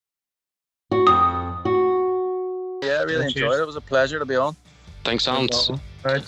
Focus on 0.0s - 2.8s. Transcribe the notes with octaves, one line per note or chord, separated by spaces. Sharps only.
F#4
F2 D#6
F#4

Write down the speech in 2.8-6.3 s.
Yeah, I really Cheers. enjoyed it. It was a pleasure to be on. Thanks, Alan. Right.